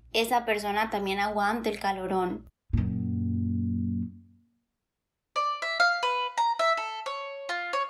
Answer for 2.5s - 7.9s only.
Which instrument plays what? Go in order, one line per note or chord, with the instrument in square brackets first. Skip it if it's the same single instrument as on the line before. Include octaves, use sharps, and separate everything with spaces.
[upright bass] F#2 A#2
[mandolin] D5
E5
F5
B4
A#5
E5
A4
C#5
F4
C#5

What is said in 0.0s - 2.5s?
esa persona también aguante el calorón.